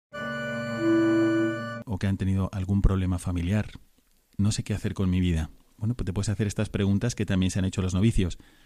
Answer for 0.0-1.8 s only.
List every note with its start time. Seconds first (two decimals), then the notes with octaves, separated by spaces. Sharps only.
0.14 C#2 A#2 D5 F#6
0.77 E4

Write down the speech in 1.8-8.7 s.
o que han tenido algún problema familiar. No sé qué hacer con mi vida. Bueno, pues te puedes hacer estas preguntas que también se han hecho los novicios.